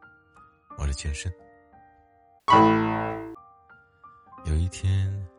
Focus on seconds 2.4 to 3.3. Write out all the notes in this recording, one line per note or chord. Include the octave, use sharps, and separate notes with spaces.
A1 B5 C#6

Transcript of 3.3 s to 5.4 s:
有一天，